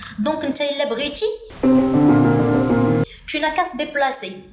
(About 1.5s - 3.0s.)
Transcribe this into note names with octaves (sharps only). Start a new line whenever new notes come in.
C3 C4
C3 C4
D3 D4
A#2 A#3
A#2 A#3
D3 D4
C3 C4
A#2 A#3
D#3